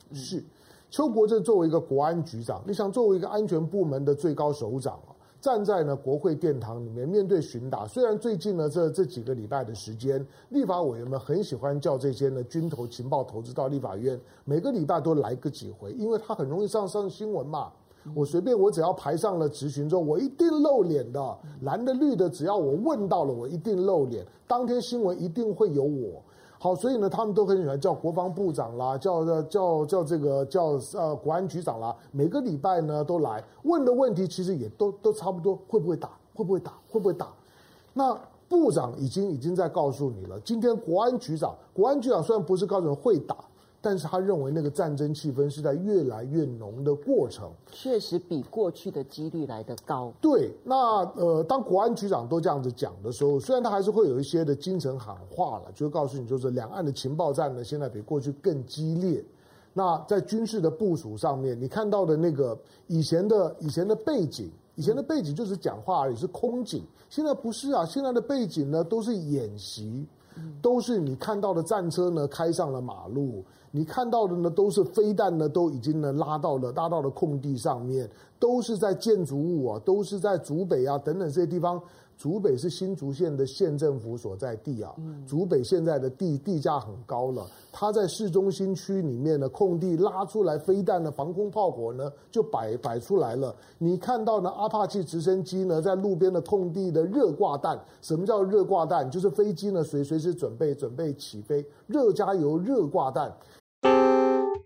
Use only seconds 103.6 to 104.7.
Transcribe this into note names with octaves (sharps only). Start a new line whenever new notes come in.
C4 G4 G#4 A5